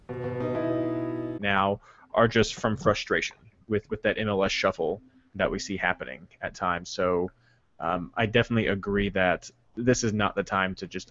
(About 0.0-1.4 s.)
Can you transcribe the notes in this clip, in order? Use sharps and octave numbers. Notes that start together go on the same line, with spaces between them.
B2
B2
B2 D#4
B2 E4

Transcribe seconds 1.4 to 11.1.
now are just from frustration with, with that MLS shuffle that we see happening at times. So um, I definitely agree that this is not the time to just